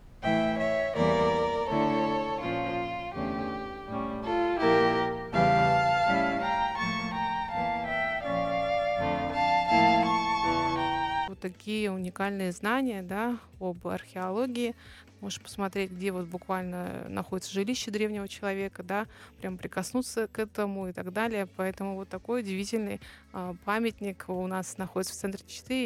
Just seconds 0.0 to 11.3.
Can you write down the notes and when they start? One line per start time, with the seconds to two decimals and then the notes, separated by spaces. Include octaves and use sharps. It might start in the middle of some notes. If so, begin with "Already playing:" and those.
0.22 A2 E3 A3 E4 E5 G5
0.59 C#5 E5
0.95 E2 E3 G3 A#3 A#4 D5
1.68 D3 A3 E4 A4 C#5
2.41 A#2 F3 C#4 F4
3.14 E2 D3 A3 C#4 G4
3.87 A2 G3 C#4
4.23 F4 A4
4.59 A#2 F3 A#3 E4 G4 A#4
5.32 E2 C#3 E3 G3 F5 A5
6.05 A2 G3 C#4 E4
6.42 G5 A#5
6.78 A2 F3 A#3 A5 C#6
7.14 G5 A#5
7.51 E2 E3 A#3 F5 A5
7.87 E5 G5
8.23 A#2 F3 C#4 D5 F5
8.96 F2 D3 F3 A3
9.33 F5 A5
9.69 A2 F3 A#3 E4 F5 A5
10.05 A5 C#6
10.42 E2 C#3 E3
10.78 G5 A#5